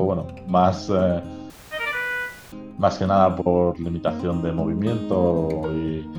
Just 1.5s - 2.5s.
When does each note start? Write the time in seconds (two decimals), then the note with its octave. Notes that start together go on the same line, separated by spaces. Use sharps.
1.72 D#5
1.79 A#4
1.86 D5
1.93 B4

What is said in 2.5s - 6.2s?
más que nada por limitación de movimiento